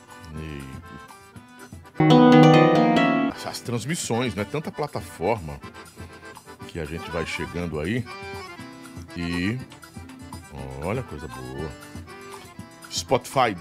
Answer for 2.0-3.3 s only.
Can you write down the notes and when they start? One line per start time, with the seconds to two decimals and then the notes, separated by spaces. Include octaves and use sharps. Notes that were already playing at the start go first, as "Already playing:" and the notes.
Already playing: D#3 F#3
2.10 B3
2.32 D#3
2.43 D5
2.54 F3 D#5
2.75 A#3
2.96 C#4 E5